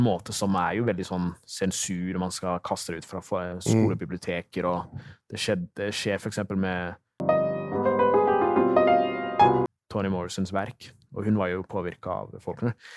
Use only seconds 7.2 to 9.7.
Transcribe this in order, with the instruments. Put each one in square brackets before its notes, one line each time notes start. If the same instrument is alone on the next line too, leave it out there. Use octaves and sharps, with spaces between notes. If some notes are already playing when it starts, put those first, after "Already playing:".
Already playing: [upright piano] G1 G2 F3 C4 D#4
D#5
G#2 G3 B3
C5
B4
G#4
G4
F4
B2 G3 C4 F4
D#5
F5
C2 B2 B3 F4 G#5